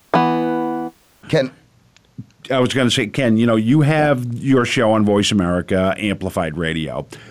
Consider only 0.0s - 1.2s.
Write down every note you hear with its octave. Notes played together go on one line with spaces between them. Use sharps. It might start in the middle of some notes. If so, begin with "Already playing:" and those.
E3 B3